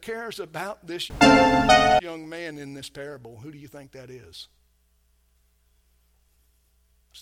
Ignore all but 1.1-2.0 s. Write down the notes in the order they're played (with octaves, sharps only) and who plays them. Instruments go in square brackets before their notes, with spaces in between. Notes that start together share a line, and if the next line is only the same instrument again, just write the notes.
[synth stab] C#3 A3 C4 F5 A5
D#5 F#5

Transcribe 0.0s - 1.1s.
cares about this